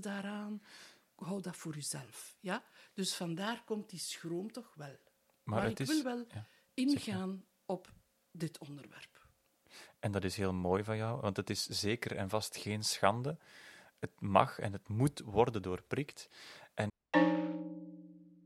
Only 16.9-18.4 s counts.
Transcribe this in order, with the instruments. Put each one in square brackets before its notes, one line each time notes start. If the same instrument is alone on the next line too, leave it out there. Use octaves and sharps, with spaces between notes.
[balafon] F3 D4 D#4 C5 D5 G#5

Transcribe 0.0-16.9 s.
daaraan? Hou dat voor jezelf. Ja? Dus vandaar komt die schroom toch wel. Maar, ik wil wel ingaan op dit onderwerp. En dat is heel mooi van jou, want het is zeker en vast geen schande het mag en het moet worden doorprikt. En